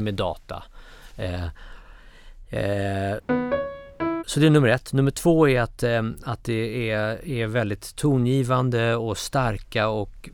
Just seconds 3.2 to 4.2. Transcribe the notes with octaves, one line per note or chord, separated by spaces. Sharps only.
B3
C#5
E4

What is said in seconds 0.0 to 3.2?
med data. Eh, Eh,